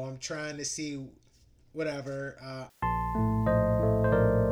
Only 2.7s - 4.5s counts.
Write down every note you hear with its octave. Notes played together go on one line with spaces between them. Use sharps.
A#1 A5 C6
A2 A3
A#1 C5 D#5
A2 A3
C5
A#1 A#4 D5